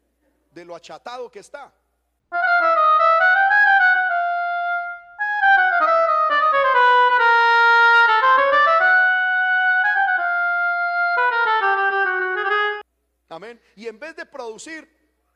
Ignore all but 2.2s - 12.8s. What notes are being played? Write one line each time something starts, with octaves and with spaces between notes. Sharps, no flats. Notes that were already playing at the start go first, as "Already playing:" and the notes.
F5
F#5
F5
E5
D#5
E5
F#5
G5
G#5
G5
F#5
F#5
F5
G#5
G5
F#5
F5
D#5
E5
D#5
D5
D#5
C#5
C5
B4
B4
A#4
A4
C5
C#5
D5
E5
F#5
G#5
G5
F#5
F5
B4
A#4
A4
G4
G4
G4
F#4
F#4
G#4
G4
G#4